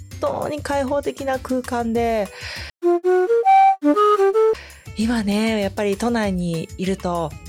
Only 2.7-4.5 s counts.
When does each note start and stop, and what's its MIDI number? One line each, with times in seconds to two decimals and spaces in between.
2.83 2.96 65
3.04 3.28 66
3.28 3.43 70
3.44 3.69 79
3.83 3.94 62
3.95 4.15 68
4.18 4.29 67
4.34 4.50 69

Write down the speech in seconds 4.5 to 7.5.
今ね、やっぱり都内にいると